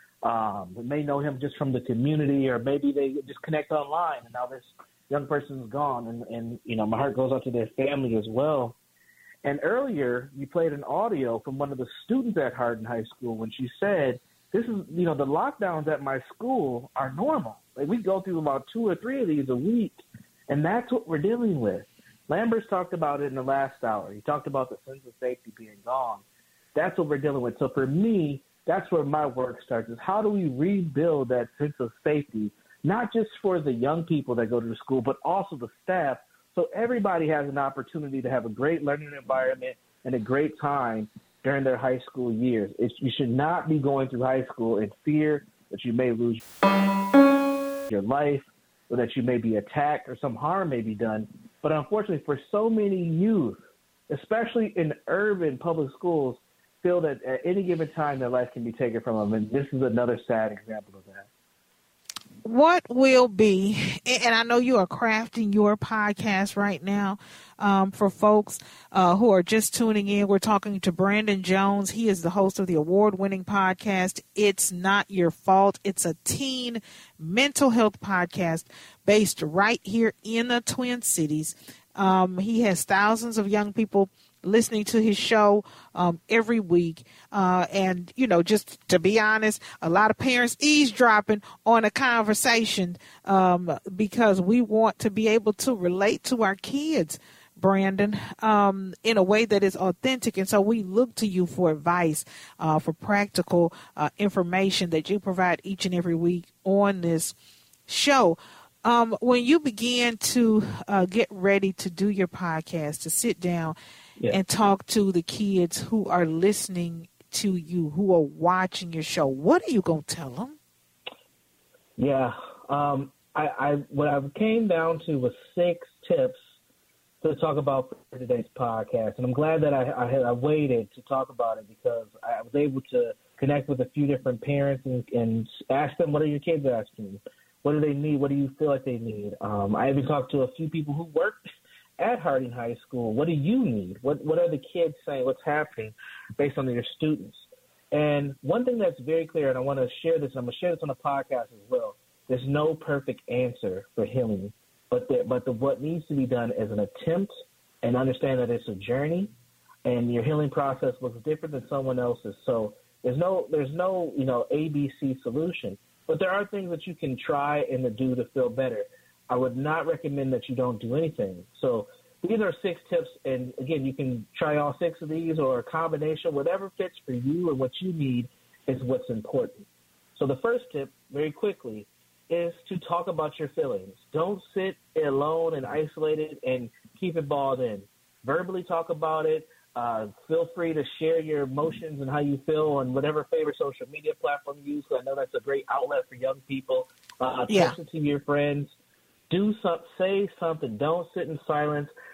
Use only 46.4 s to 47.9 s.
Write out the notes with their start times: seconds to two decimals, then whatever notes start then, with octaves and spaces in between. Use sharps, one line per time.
46.63 G3
47.14 C#4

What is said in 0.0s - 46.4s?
Um, may know him just from the community, or maybe they just connect online. And now this young person is gone, and and you know my heart goes out to their family as well. And earlier, you played an audio from one of the students at Harding High School when she said, "This is, you know, the lockdowns at my school are normal. Like we go through about two or three of these a week, and that's what we're dealing with." Lambert's talked about it in the last hour. He talked about the sense of safety being gone. That's what we're dealing with. So for me, that's where my work starts. Is how do we rebuild that sense of safety, not just for the young people that go to the school, but also the staff so everybody has an opportunity to have a great learning environment and a great time during their high school years. It's, you should not be going through high school in fear that you may lose